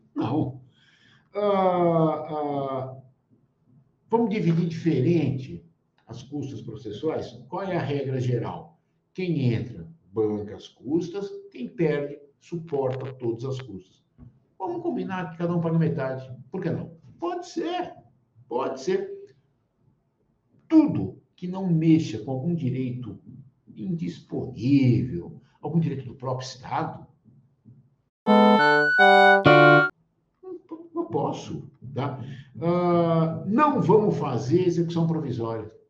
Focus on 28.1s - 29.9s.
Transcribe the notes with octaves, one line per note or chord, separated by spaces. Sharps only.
G#3 B3 A4
D3 F#6
G3 F#5
D3 F4 F#4 D5 F6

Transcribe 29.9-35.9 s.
não posso. Tá? Uh, não vamos fazer execução provisória.